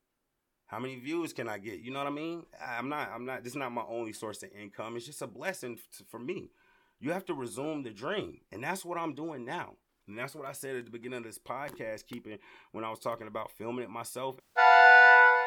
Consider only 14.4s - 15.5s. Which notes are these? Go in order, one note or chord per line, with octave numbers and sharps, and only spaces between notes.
B4 F5 F#5 A5